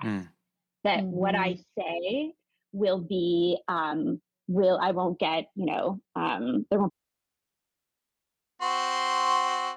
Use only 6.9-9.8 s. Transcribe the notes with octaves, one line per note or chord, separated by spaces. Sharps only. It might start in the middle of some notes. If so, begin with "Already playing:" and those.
C4 F#4 C6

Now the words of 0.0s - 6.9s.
Mm. That mm-hmm. what I say will be um, will I won't get you know um, there won't